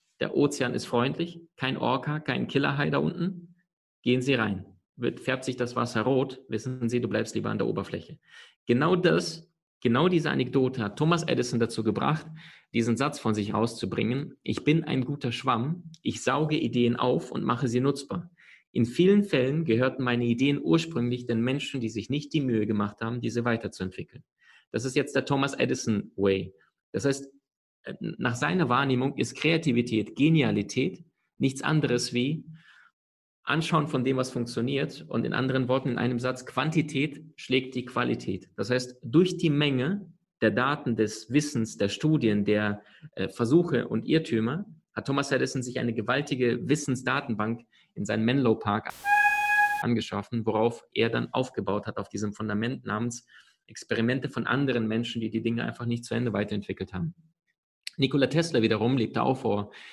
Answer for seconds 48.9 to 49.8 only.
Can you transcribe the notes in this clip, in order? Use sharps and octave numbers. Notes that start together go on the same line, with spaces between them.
G#5